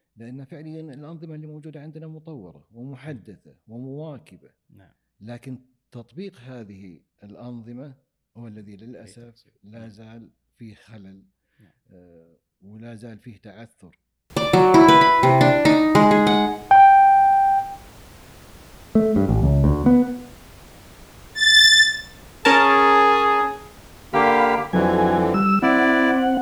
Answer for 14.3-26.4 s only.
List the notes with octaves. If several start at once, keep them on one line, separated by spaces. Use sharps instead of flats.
D5
F#3
E4
B4
B5
C3
D4
D#4
G#3
G#4
F#5
G5
A3
G2
A1
C#2
D2
B3
A6
C#4 G#4 A#4 A5
D3 A#3 G4 F5 B5
F2 D3 E3 F#3 G#5
G3 E6
C4 E4 D5 F#5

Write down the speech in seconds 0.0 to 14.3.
لأن فعليا الأنظمة اللي موجودة عندنا مطورة ومحدثة ومواكبة. نعم. لكن تطبيق هذه الأنظمة هو الذي للأسف. لا نعم. زال فيه خلل نعم. آه، ولا زال فيه تعثر.